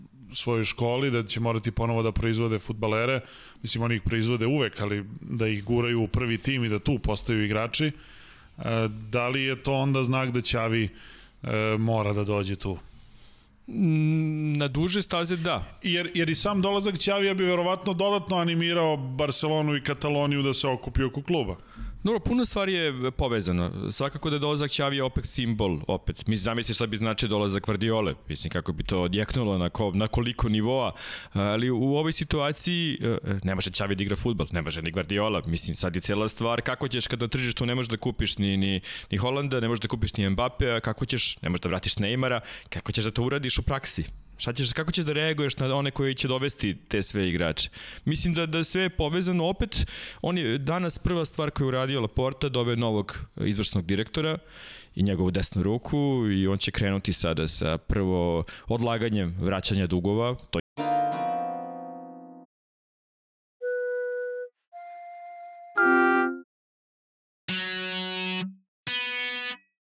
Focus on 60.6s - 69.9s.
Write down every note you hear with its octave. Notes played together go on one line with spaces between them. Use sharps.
D3 A#3 D#4 F4 B4
F3 B3 C4 F#4
B4
F5
C4 F4 G4 F6
F#3
B3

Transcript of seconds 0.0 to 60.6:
svojoj školi, da će morati ponovo da proizvode futbalere, mislim oni ih proizvode uvek, ali da ih guraju u prvi tim i da tu postaju igrači, e, da li je to onda znak da Ćavi e, mora da dođe tu? Na duže staze da. Jer, jer i sam dolazak Ćavija bi verovatno dodatno animirao Barcelonu i Kataloniju da se okupi oko kluba. Dobro, puno stvari je povezano. Svakako da je dolazak Ćavija opet simbol, opet. Mi zamisli šta bi znači dolazak Guardiole, mislim kako bi to odjeknulo na, ko, na koliko nivoa, ali u ovoj situaciji e, ne može Ćavi da igra futbol, ne može ni Guardiola, mislim sad je cela stvar kako ćeš kad na tržištu ne možeš da kupiš ni, ni, ni Holanda, ne možeš da kupiš ni Mbappe, kako ćeš, ne možeš da vratiš Neymara, kako ćeš da to uradiš u praksi? Šta ćeš, kako ćeš da reaguješ na one koji će dovesti te sve igrače? Mislim da, da sve je povezano. Opet, on je danas prva stvar koju je uradio Laporta, dove novog izvršnog direktora i njegovu desnu ruku i on će krenuti sada sa prvo odlaganjem vraćanja dugova, to